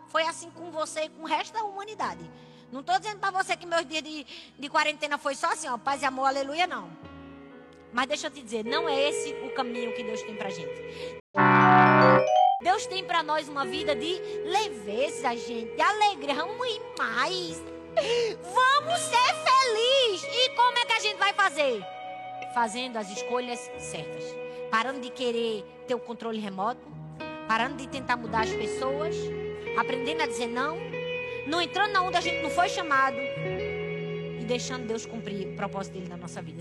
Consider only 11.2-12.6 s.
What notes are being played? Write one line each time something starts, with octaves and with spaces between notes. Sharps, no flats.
C3 G3 D4 F#4
F#5
D#5
C5
D5
D#5
F#5
G5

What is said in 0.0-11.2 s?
Foi assim com você e com o resto da humanidade. Não estou dizendo para você que meus dias de, de quarentena foi só assim, ó, paz e amor, aleluia, não. Mas deixa eu te dizer, não é esse o caminho que Deus tem pra gente.